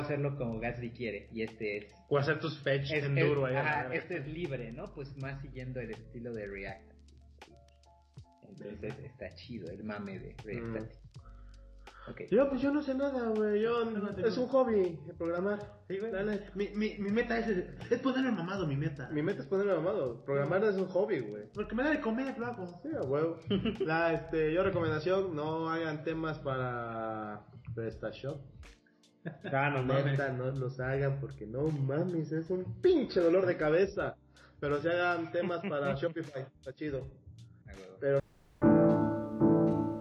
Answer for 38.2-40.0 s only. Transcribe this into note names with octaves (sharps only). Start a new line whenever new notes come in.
A2 E3 A3 D4
A2 E3 A3 D4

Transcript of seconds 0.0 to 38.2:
hacerlo como Gatsby quiere. Y este es. O hacer tus fetch es- en es- duro ajá, este es libre, ¿no? Pues más siguiendo el estilo de React. Entonces está chido el mame de React Mm. Yo, pues yo no sé nada, güey. Yo, No, no tengo- es un hobby, programar. Sí, güey. Dale. Mi, mi, mi meta es, es ponerme mamado, mi meta. Mi meta es ponerme mamado. Programar es un hobby, güey. Porque me da de comer, lo hago. Sí, a huevo. La, este, yo recomendación, no hagan temas para PrestaShop. Ah, no. Neta, no los hagan porque no mames, es un pinche dolor de cabeza. Pero si hagan temas para Shopify, está chido. Pero